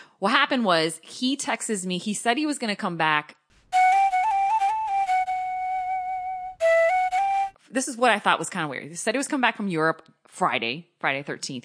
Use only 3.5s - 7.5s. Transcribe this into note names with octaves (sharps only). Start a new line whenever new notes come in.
F#5
G5
F#5
A5
G5
A5
G5
A5
G5
F#5
F#5
E5
F#5
F#5
G5